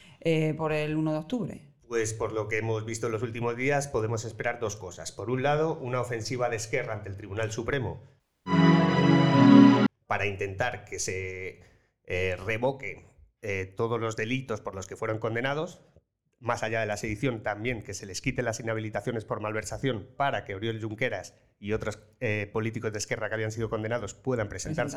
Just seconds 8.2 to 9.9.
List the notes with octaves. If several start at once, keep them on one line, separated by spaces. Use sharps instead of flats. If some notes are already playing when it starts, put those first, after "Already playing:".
F#2 C#3 E3 B5
B5
B2 G#3 C#4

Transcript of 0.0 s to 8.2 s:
eh, por el 1 de octubre? Pues por lo que hemos visto en los últimos días podemos esperar dos cosas. Por un lado, una ofensiva de Esquerra ante el Tribunal Supremo